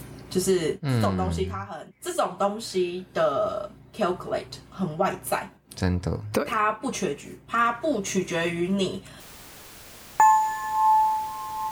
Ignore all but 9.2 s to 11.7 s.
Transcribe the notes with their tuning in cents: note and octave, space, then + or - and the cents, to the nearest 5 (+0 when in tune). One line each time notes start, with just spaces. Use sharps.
A5 -20 C6 +25